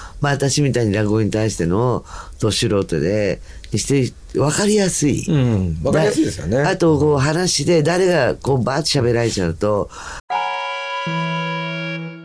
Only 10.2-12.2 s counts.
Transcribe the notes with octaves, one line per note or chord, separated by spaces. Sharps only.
A#4 C#5 F#5 G#5 A#5 B5
E3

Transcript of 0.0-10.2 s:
まあ私みたいに落語に対してのど素人で、にして分かりやすい。うん、分かりやすいですよね。あと、こう話で誰がこうバーッと喋られちゃうと、